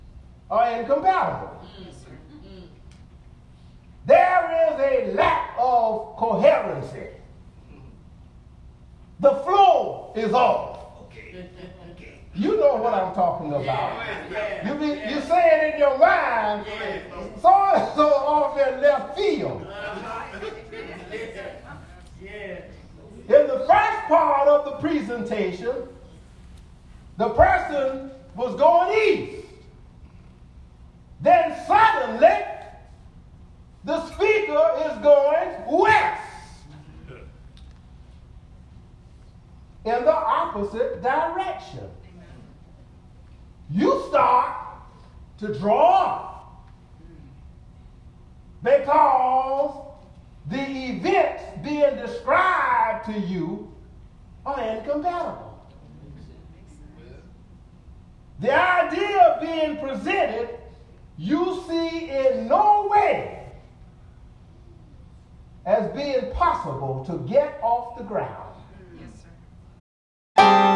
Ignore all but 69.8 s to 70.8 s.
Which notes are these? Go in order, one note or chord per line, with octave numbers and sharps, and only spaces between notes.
G3 C4 G4 G#4 G5 A5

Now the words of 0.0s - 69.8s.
are incompatible. Mm-hmm. There is a lack of coherency. The flow is off. You know what I'm talking about. You, be, you say it in your mind, so and so off in left field. Uh-huh. In the first part of the presentation, the person was going east. Then suddenly, the speaker is going west. In the opposite direction. You start to draw because the events being described to you are incompatible. The idea being presented, you see in no way as being possible to get off the ground.